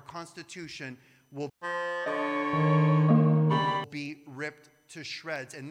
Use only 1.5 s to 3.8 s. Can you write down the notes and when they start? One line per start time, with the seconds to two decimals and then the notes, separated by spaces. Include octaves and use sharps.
1.63 F3
2.06 D3 C#5 D#5
2.53 D#3
3.09 A#3 D#5
3.51 C#3 G3 B5 C#6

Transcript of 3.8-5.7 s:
be ripped to shreds. And